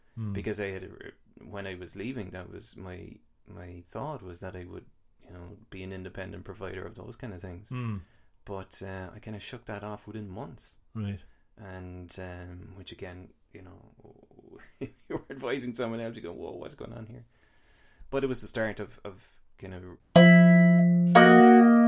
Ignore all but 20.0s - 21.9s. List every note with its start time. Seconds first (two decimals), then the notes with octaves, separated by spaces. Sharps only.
20.16 F3 E4
21.15 A#3 F#4 D#5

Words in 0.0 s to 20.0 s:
Mm. because I had when I was leaving, that was my my thought was that I would you know be an independent provider of those kind of things. Mm. But uh, I kind of shook that off within months, Right. and um, which again, you know, if you were advising someone else, you go, "Whoa, what's going on here?" but it was the start of of kind of